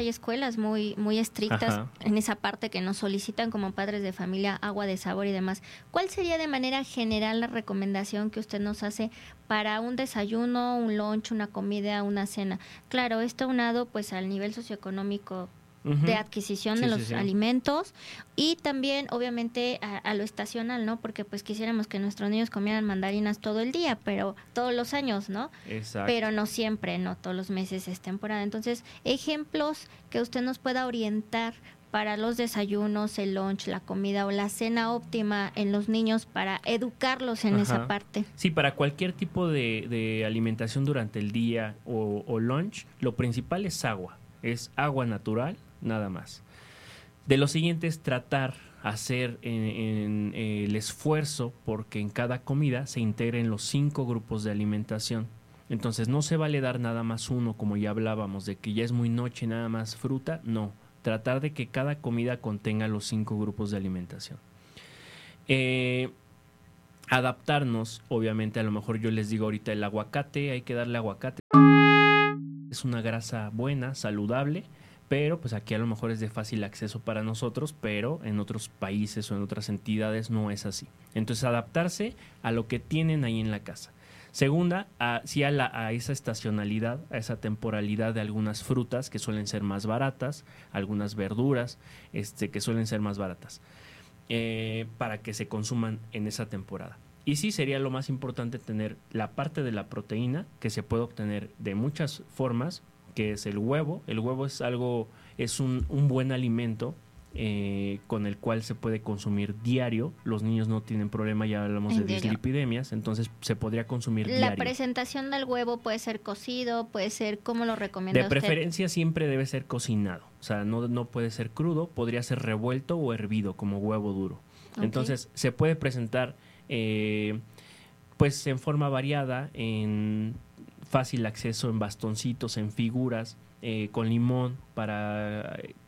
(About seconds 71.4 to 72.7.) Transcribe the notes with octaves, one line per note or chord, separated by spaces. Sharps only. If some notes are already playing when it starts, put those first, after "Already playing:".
D#3 C#4 G#4 D6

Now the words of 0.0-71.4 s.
Hay escuelas muy, muy estrictas en esa parte que nos solicitan como padres de familia agua de sabor y demás. ¿Cuál sería de manera general la recomendación que usted nos hace para un desayuno, un lunch, una comida, una cena? Claro, esto unado pues al nivel socioeconómico de adquisición de los alimentos y también obviamente a, lo estacional, ¿no? Porque pues quisiéramos que nuestros niños comieran mandarinas todo el día, pero todos los años, ¿no? Exacto. Pero no siempre, no todos los meses es temporada. Entonces, ejemplos que usted nos pueda orientar para los desayunos, el lunch, la comida o la cena óptima en los niños para educarlos en esa parte. Sí, para cualquier tipo de, alimentación durante el día o, o lunch, lo principal es agua. Es agua natural, nada más. De lo siguiente es tratar, hacer en, el esfuerzo porque en cada comida se integren los cinco grupos de alimentación. Entonces no se vale dar nada más uno, como ya hablábamos, de que ya es muy noche nada más fruta. No, tratar de que cada comida contenga los cinco grupos de alimentación. Eh, adaptarnos, obviamente, a lo mejor yo les digo ahorita el aguacate, hay que darle aguacate,